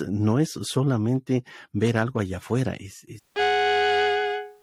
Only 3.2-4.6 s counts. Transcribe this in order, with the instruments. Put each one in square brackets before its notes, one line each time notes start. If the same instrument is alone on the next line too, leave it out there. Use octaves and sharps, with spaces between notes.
[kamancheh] G#4 F#5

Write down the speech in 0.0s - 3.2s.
no es solamente ver algo allá afuera, es,